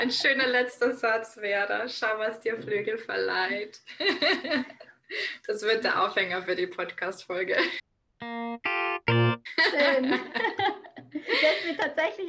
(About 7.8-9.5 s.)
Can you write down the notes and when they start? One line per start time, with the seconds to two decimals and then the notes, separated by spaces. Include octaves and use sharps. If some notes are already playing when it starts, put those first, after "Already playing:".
8.22 A#3
8.65 F4 G4 A4
9.08 A#2 A#4 C5 D5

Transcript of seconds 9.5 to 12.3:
Schön. Das ist mir tatsächlich